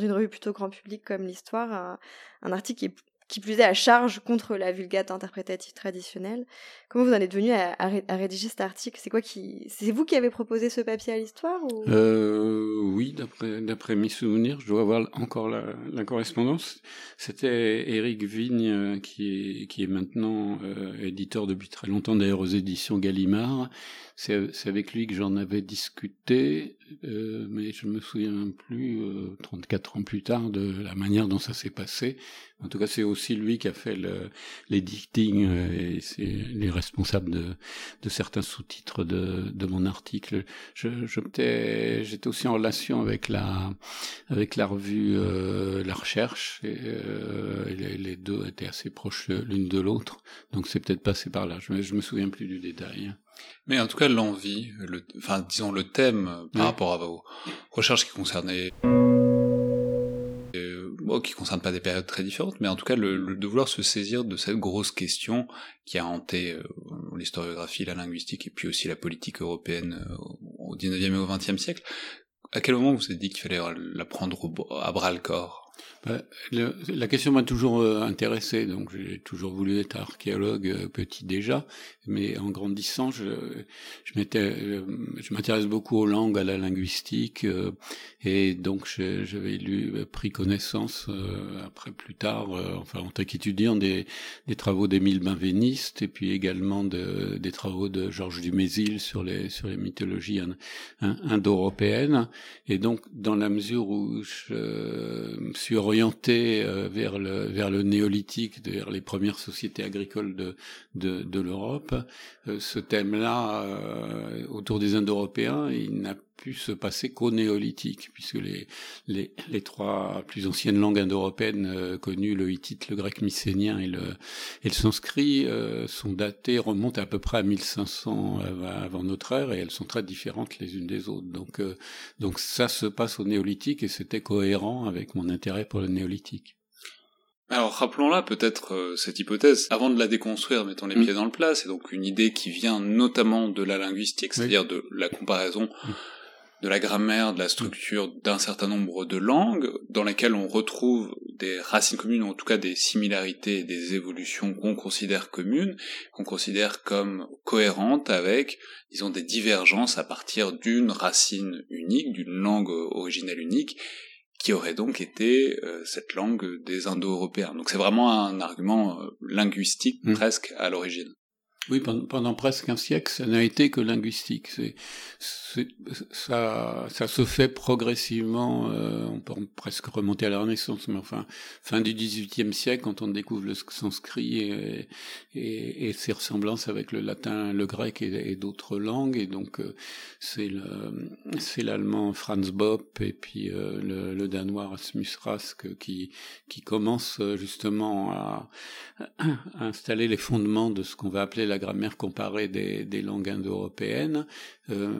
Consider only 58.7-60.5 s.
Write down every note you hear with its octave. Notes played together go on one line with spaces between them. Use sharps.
B2 B3 B4 C#5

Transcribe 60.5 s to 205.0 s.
euh, bon, qui concernent pas des périodes très différentes, mais en tout cas, le, de vouloir se saisir de cette grosse question qui a hanté euh, l'historiographie, la linguistique et puis aussi la politique européenne au 19e et au 20e siècle. À quel moment vous vous êtes dit qu'il fallait la prendre à bras le corps? Bah, la question m'a toujours euh, intéressé, donc j'ai toujours voulu être archéologue euh, petit déjà, mais en grandissant, je, je euh, je m'intéresse beaucoup aux langues, à la linguistique, et donc j'avais lu, pris connaissance après plus tard, enfin en tant qu'étudiant des, des travaux d'Émile Benveniste, et puis également de, des travaux de Georges Dumézil sur les sur les mythologies indo-européennes, et donc dans la mesure où je suis orienté euh, vers le vers le néolithique, vers les premières sociétés agricoles de de, de l'Europe. Euh, ce thème-là euh, autour des Indo-Européens, il n'a pu se passer qu'au néolithique, puisque les, les, les trois plus anciennes langues indo-européennes connues, le hittite, le grec mycénien et le, et le sanskrit, sont datées, remontent à peu près à 1500 avant notre ère, et elles sont très différentes les unes des autres. Donc, donc ça se passe au néolithique, et c'était cohérent avec mon intérêt pour le néolithique. Alors rappelons-là peut-être euh, cette hypothèse, avant de la déconstruire, mettons les mm. pieds dans le plat, c'est donc une idée qui vient notamment de la linguistique, c'est-à-dire de la comparaison mm. De la grammaire, de la structure d'un certain nombre de langues, dans lesquelles on retrouve des racines communes, ou en tout cas des similarités et des évolutions qu'on considère communes, qu'on considère comme cohérentes avec, disons, des divergences à partir d'une racine unique, d'une langue originelle unique, qui aurait donc été euh, cette langue des Indo-Européens. Donc c'est vraiment un argument euh, linguistique mmh. presque à l'origine. Oui, pendant, presque un siècle, ça n'a été que linguistique. C'est, ça, ça se fait progressivement. Euh, on peut presque remonter à la Renaissance, mais enfin, fin du XVIIIe siècle, quand on découvre le sanskrit et, et, et ses ressemblances avec le latin, le grec et, d'autres langues, et donc euh, c'est le, c'est l'allemand Franz Bopp et puis euh, le, le, danois Rasmus Rask qui qui commence justement à, à installer les fondements de ce qu'on va appeler la grammaire comparée des, langues indo-européennes, euh,